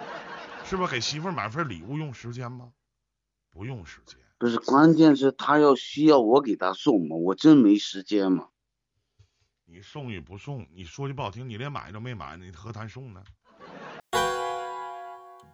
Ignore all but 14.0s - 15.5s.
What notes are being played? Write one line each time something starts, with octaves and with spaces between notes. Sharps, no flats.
F#4 B4 F5 G5 G#5 B5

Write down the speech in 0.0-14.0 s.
是不是给媳妇儿买份礼物用时间吗？不用时间。不是，关键是他要需要我给他送嘛，我真没时间嘛。你送与不送，你说句不好听，你连买都没买，你何谈送呢？